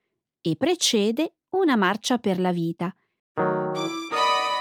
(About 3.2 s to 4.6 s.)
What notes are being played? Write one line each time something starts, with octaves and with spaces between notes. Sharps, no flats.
D#3 F#3 A3
E4 D6
A#4 D5 D#5 F#5 B5 D#6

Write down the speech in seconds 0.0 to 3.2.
e precede una marcia per la vita